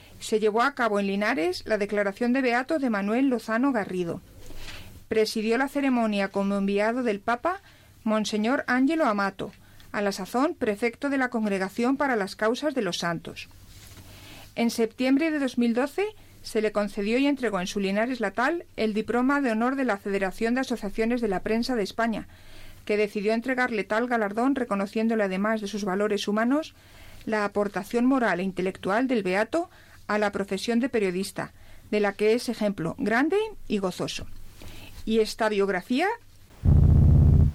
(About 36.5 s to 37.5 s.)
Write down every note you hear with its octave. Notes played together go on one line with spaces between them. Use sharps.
F1 D2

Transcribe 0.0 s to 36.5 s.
se llevó a cabo en Linares la declaración de Beato de Manuel Lozano Garrido. Presidió la ceremonia como enviado del Papa Monseñor Ángelo Amato, a la sazón prefecto de la Congregación para las Causas de los Santos. En septiembre de 2012 se le concedió y entregó en su Linares natal el diploma de honor de la Federación de Asociaciones de la Prensa de España, que decidió entregarle tal galardón reconociéndole además de sus valores humanos la aportación moral e intelectual del beato a la profesión de periodista, de la que es ejemplo grande y gozoso. Y esta biografía